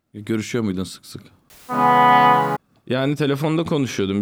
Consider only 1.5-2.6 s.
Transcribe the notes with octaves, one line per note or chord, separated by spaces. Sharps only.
C#3 E3 G#3 B3 C#4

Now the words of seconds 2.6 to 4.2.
yani telefonda konuşuyordum.